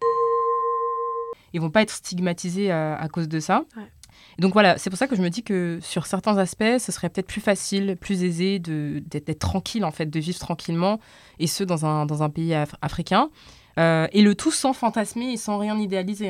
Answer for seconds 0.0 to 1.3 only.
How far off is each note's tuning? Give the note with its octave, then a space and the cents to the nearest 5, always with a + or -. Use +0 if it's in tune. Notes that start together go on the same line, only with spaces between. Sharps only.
A#4 +0 C6 +0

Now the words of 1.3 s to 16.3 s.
et vont pas être stigmatisés à, à cause de ça. Ouais. Et donc voilà, c'est pour ça que je me dis que sur certains aspects, ce serait peut-être plus facile, plus aisé de, d'être, d'être tranquille en fait, de vivre tranquillement, et ce dans un, dans un pays af- africain. Euh, et le tout sans fantasmer et sans rien idéaliser.